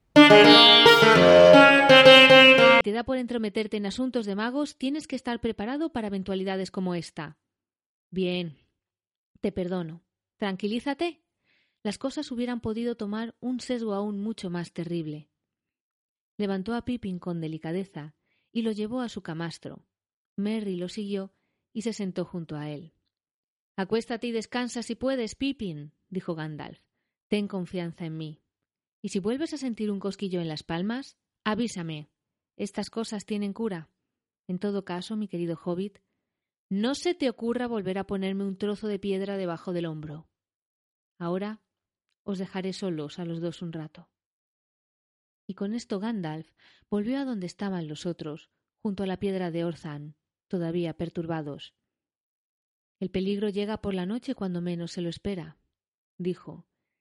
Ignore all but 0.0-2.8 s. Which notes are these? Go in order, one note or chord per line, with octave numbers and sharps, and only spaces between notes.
D4
G#3
A#3
A#4
A3
F2
C#4
C4
C4
C4
A#3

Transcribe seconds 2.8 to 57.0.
te da por entrometerte en asuntos de magos, tienes que estar preparado para eventualidades como esta. Bien. Te perdono. Tranquilízate. Las cosas hubieran podido tomar un sesgo aún mucho más terrible. Levantó a Pippin con delicadeza y lo llevó a su camastro. Merry lo siguió y se sentó junto a él. Acuéstate y descansa si puedes, Pippin, dijo Gandalf. Ten confianza en mí. Y si vuelves a sentir un cosquillo en las palmas, avísame. Estas cosas tienen cura. En todo caso, mi querido hobbit, no se te ocurra volver a ponerme un trozo de piedra debajo del hombro. Ahora os dejaré solos a los dos un rato. Y con esto Gandalf volvió a donde estaban los otros, junto a la piedra de Orzan, todavía perturbados. El peligro llega por la noche cuando menos se lo espera, dijo.